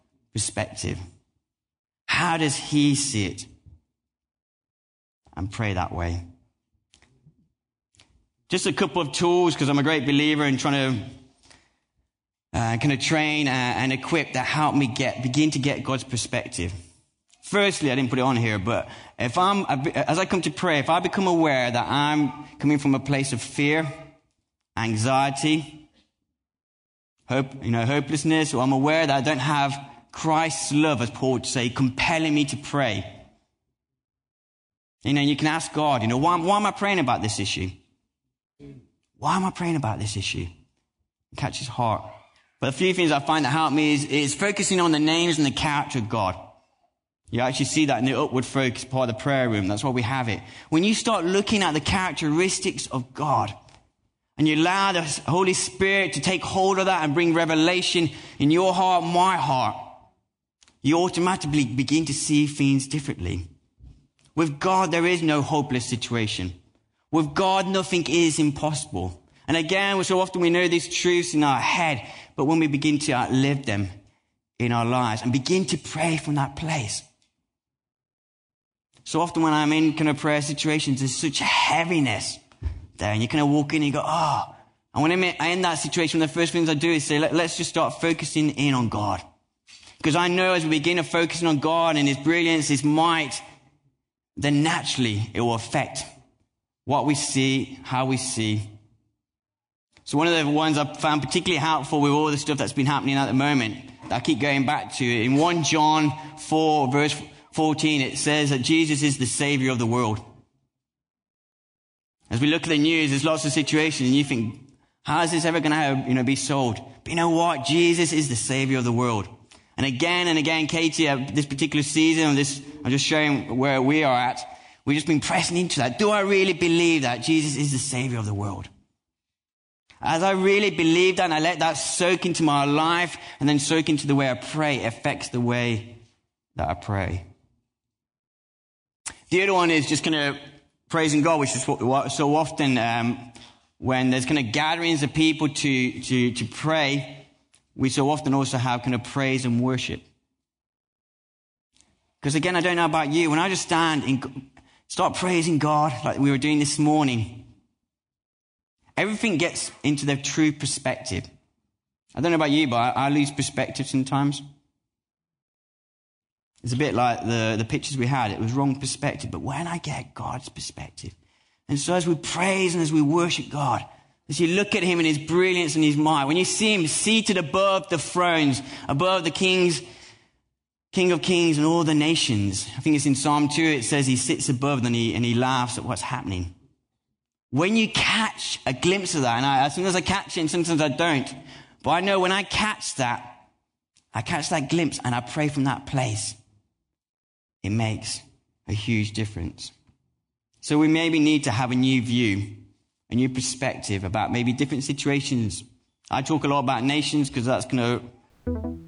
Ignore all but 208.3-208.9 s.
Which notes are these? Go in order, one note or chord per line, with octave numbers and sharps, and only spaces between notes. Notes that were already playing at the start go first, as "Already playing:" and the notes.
E2 B3
A3
E3 B3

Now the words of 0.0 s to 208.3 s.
perspective. How does He see it? And pray that way. Just a couple of tools because I'm a great believer in trying to uh, kind of train uh, and equip that help me get begin to get God's perspective. Firstly, I didn't put it on here, but if I'm as I come to pray, if I become aware that I'm coming from a place of fear, anxiety, hope, you know, hopelessness, or I'm aware that I don't have Christ's love, as Paul would say, compelling me to pray. You know, you can ask God, you know, why, why am I praying about this issue? Why am I praying about this issue? Catch his heart. But a few things I find that help me is, is focusing on the names and the character of God. You actually see that in the upward focus part of the prayer room. That's why we have it. When you start looking at the characteristics of God, and you allow the Holy Spirit to take hold of that and bring revelation in your heart, my heart, you automatically begin to see things differently. With God, there is no hopeless situation. With God, nothing is impossible. And again, so often we know these truths in our head, but when we begin to live them in our lives and begin to pray from that place. So often when I'm in kind of prayer situations, there's such heaviness there and you kind of walk in and you go, oh. And when I'm in that situation, the first things I do is say, Let, us just start focusing in on God. Because I know as we begin to focus on God and His brilliance, His might, then naturally it will affect what we see, how we see. So one of the ones I found particularly helpful with all the stuff that's been happening at the moment, that I keep going back to, in 1 John 4 verse 14, it says that Jesus is the Savior of the world. As we look at the news, there's lots of situations and you think, how is this ever going to, you know, be solved? But you know what? Jesus is the Savior of the world. And again and again, Katie, this particular season, this, I'm just showing where we are at. We've just been pressing into that. Do I really believe that Jesus is the Savior of the world? As I really believe that and I let that soak into my life and then soak into the way I pray, affects the way that I pray. The other one is just going of praising God, which is so often um, when there's kind of gatherings of people to, to, to pray, we so often also have kind of praise and worship. Because again, I don't know about you, when I just stand and start praising God like we were doing this morning, everything gets into their true perspective. I don't know about you, but I lose perspective sometimes. It's a bit like the, the pictures we had. It was wrong perspective. But when I get God's perspective, and so as we praise and as we worship God, as you look at him and his brilliance and his might, when you see him seated above the thrones, above the kings, King of kings and all the nations. I think it's in Psalm 2, it says he sits above and he, and he laughs at what's happening. When you catch a glimpse of that, and I, sometimes I catch it and sometimes I don't, but I know when I catch that, I catch that glimpse and I pray from that place, it makes a huge difference. So we maybe need to have a new view a new perspective about maybe different situations. I talk a lot about nations because that's kind of